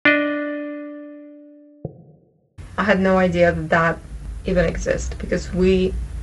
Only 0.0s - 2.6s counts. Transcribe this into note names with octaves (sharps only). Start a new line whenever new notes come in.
D4 D#5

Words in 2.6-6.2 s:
I had no idea that that even exists because we